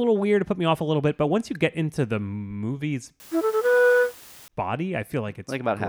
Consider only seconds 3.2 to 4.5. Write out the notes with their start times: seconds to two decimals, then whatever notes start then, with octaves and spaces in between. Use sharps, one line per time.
3.32 E4
3.42 A4
3.53 A4
3.63 B4